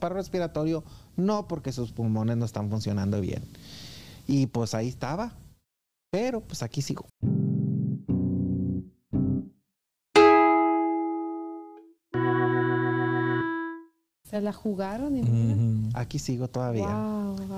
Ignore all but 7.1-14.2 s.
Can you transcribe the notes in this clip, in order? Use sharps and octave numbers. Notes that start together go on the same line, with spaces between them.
A2 C3 D#3 G3
C2 F#2 B2
F#1 G2 C3
E4 G#4
B2 E4 F#4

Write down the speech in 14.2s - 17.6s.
Se la jugaron y mira. Aquí sigo todavía. Wow, wow.